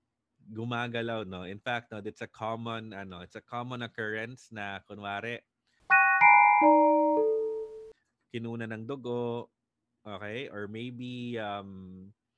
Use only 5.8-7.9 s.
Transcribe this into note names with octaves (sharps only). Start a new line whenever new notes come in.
G5 C#6 F#6 A#6 D#7
G#5 A#5 B5 C7 D7
D#4 D5 A#5
A4